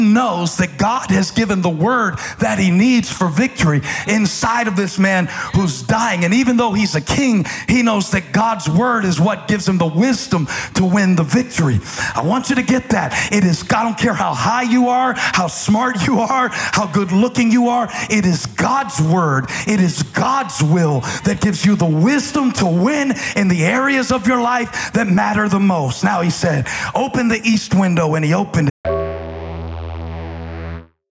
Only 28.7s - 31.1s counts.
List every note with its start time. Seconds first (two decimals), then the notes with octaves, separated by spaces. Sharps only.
28.85 E2 G4 C#5 E5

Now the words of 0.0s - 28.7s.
knows that God has given the word that he needs for victory inside of this this man who's dying. And even though he's a king, he knows that God's word is what gives him the wisdom to win the victory. I want you to get that. It is, I don't care how high you are, how smart you are, how good looking you are. It is God's word. It is God's will that gives you the wisdom to win in the areas of your life that matter the most. Now he said, open the east window and he opened